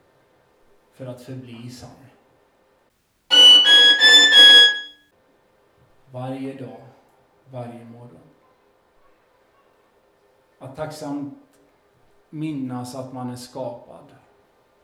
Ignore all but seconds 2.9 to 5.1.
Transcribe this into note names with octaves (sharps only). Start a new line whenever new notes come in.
F#6
G#6
A6
G#6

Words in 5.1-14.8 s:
Varje dag, varje morgon. Att tacksamt minnas att man är skapad